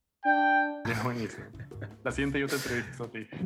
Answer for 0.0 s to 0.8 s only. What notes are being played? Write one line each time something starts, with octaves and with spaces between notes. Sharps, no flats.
D4 G5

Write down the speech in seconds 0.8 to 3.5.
Sería buenísimo. La siguiente yo te entrevisto a ti.